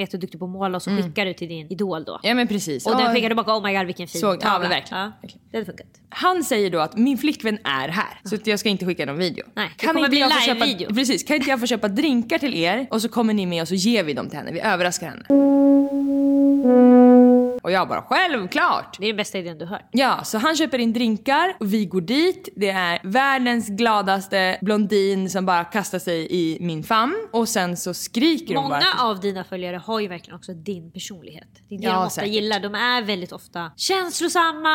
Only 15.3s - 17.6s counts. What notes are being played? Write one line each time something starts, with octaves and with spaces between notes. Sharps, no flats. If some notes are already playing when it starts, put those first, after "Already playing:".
Already playing: C#4
C#4
B3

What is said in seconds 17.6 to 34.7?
Och jag bara självklart. Det är den bästa idén du hört. Ja, så han köper in drinkar och vi går dit. Det är världens gladaste blondin som bara kastar sig i min famn och sen så skriker hon Många bara. av dina följare har ju verkligen också din personlighet. Det är det Ja, de ofta säkert. gillar. De är väldigt ofta känslosamma.